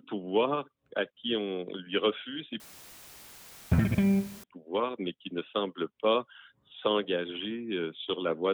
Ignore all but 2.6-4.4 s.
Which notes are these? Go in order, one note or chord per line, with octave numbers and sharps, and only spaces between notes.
E2
A2
G3
G2
G3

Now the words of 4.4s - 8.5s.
pouvoirs, mais qui ne semble pas s'engager euh, sur la voie